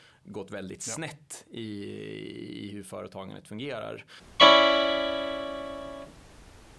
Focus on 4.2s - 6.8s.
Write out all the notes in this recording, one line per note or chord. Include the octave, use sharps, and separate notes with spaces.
C#4 E4 D5 B5 C#6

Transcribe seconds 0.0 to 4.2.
gått väldigt ja. snett i, i hur företagandet fungerar.